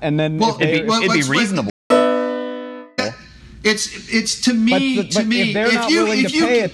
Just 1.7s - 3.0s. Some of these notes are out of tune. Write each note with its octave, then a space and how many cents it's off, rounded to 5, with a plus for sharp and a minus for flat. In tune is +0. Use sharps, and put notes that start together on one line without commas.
B3 +15 D4 +40 E5 +0